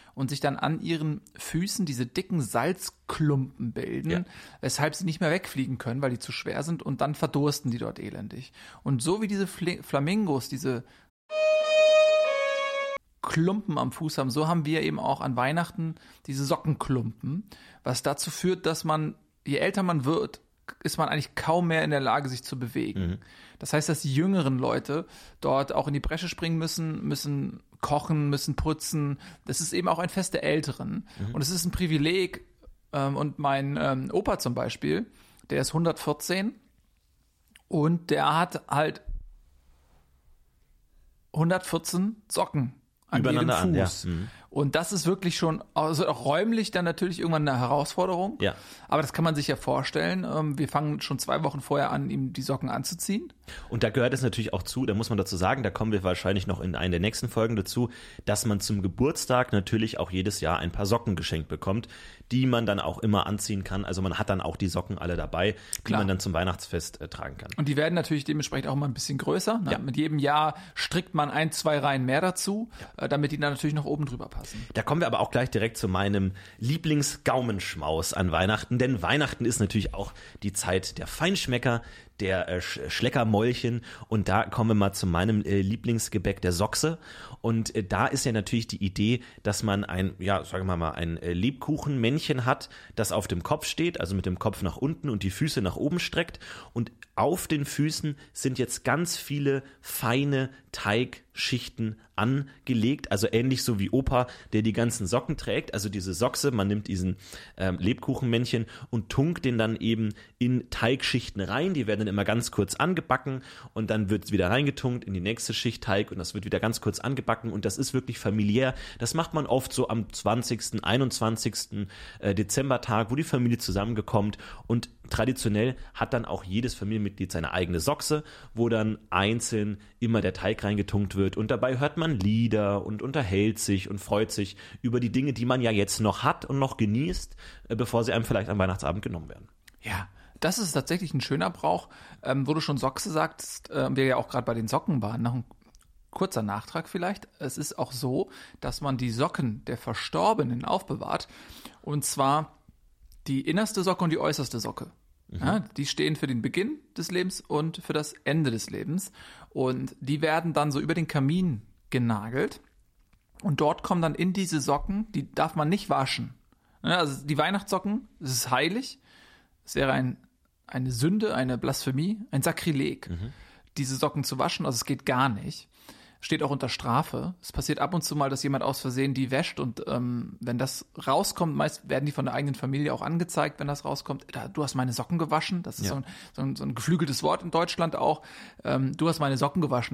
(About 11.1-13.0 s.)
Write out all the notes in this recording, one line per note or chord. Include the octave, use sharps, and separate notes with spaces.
D#5
D#5
C#5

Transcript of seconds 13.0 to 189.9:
Klumpen am Fuß haben, so haben wir eben auch an Weihnachten diese Sockenklumpen, was dazu führt, dass man, je älter man wird, ist man eigentlich kaum mehr in der Lage, sich zu bewegen. Das heißt, dass die jüngeren Leute dort auch in die Bresche springen müssen, müssen kochen, müssen putzen. Das ist eben auch ein Fest der Älteren. Und es ist ein Privileg. Ähm, und mein ähm, Opa zum Beispiel, der ist 114 und der hat halt 114 Socken an Übereinander jedem an, ja. Fuß. Mhm. Und das ist wirklich schon, also auch räumlich dann natürlich irgendwann eine Herausforderung. Ja. Aber das kann man sich ja vorstellen. Ähm, Wir fangen schon zwei Wochen vorher an, ihm die Socken anzuziehen. Und da gehört es natürlich auch zu, da muss man dazu sagen, da kommen wir wahrscheinlich noch in einer der nächsten Folgen dazu, dass man zum Geburtstag natürlich auch jedes Jahr ein paar Socken geschenkt bekommt, die man dann auch immer anziehen kann. Also man hat dann auch die Socken alle dabei, die Klar. man dann zum Weihnachtsfest äh, tragen kann. Und die werden natürlich dementsprechend auch mal ein bisschen größer. Ne? Ja. Mit jedem Jahr strickt man ein, zwei Reihen mehr dazu, äh, damit die dann natürlich noch oben drüber passen. Da kommen wir aber auch gleich direkt zu meinem Lieblingsgaumenschmaus an Weihnachten, denn Weihnachten ist natürlich auch die Zeit der Feinschmecker, der äh, Sch- Schleckermäulchen. Und da kommen wir mal zu meinem äh, Lieblingsgebäck der Sochse und äh, da ist ja natürlich die Idee, dass man ein, ja, sagen wir mal, ein äh, Lebkuchenmännchen hat, das auf dem Kopf steht, also mit dem Kopf nach unten und die Füße nach oben streckt. Und auf den Füßen sind jetzt ganz viele feine Teigschichten angelegt, also ähnlich so wie Opa, der die ganzen Socken trägt, also diese Sochse, man nimmt diesen ähm, Lebkuchenmännchen und tunkt den dann eben in Teigschichten rein, die werden dann immer ganz kurz angebacken und dann wird wieder reingetunkt in die nächste Schicht Teig und das wird wieder ganz kurz angebacken. Und das ist wirklich familiär, das macht man oft so am 20., 21. äh, Dezembertag, wo die Familie zusammengekommt. Und traditionell hat dann auch jedes Familienmitglied seine eigene Sochse, wo dann einzeln immer der Teig reingetunkt wird und dabei hört man Lieder und unterhält sich und freut sich über die Dinge, die man ja jetzt noch hat und noch genießt, äh, bevor sie einem vielleicht am Weihnachtsabend genommen werden. Ja, das ist tatsächlich ein schöner Brauch, ähm, wo du schon Sochse sagst, äh, wir ja auch gerade bei den Socken waren. Noch ein kurzer Nachtrag vielleicht. Es ist auch so, dass man die Socken der Verstorbenen aufbewahrt. Und zwar die innerste Socke und die äußerste Socke. Ja, die stehen für den Beginn des Lebens und für das Ende des Lebens. Und die werden dann so über den Kamin genagelt. Und dort kommen dann in diese Socken, die darf man nicht waschen. Also die Weihnachtssocken, das ist heilig. Es wäre ein, eine Sünde, eine Blasphemie, ein Sakrileg, diese Socken zu waschen. Also es geht gar nicht. Steht auch unter Strafe. Es passiert ab und zu mal, dass jemand aus Versehen die wäscht und ähm, wenn das rauskommt, meist werden die von der eigenen Familie auch angezeigt, wenn das rauskommt. Da, du hast meine Socken gewaschen. Das ist Ja. so, ein, so, ein, so ein geflügeltes Wort in Deutschland auch. Ähm, du hast meine Socken gewaschen.